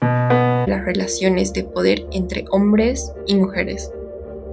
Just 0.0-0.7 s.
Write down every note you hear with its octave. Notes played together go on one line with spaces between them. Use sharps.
B2
B3